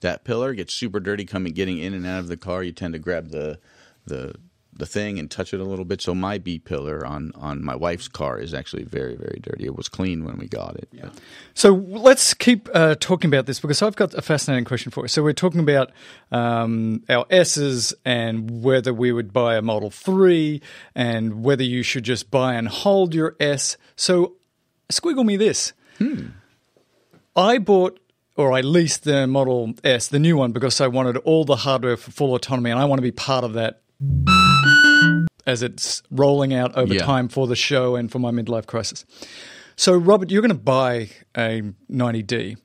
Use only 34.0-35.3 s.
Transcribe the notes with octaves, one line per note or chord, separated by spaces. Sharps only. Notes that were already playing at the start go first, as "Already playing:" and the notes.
Already playing: C#3
E2
F#3 E6
C#3
D4 F#6
D4
E3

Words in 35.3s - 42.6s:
as it's rolling out over Yeah. time for the show and for my midlife crisis. So, Robert, you're going to buy a 90D.